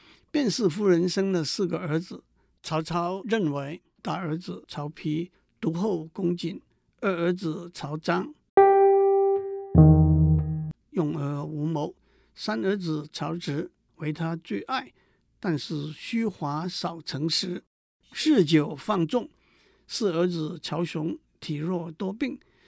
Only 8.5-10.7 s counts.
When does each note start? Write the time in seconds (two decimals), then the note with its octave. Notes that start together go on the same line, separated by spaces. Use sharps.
8.57 G4
9.75 E2 D#3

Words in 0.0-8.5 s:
卞氏夫人生了四个儿子，曹操认为大儿子曹丕独厚恭谨，二儿子曹彰